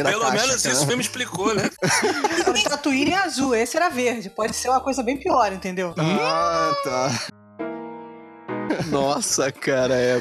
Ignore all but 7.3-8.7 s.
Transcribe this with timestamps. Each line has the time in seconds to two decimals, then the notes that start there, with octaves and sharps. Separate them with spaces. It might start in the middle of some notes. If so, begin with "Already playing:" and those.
Already playing: G#2
7.59 E3 A#3 E4 A#4
8.48 B2 G#3 B3 D#4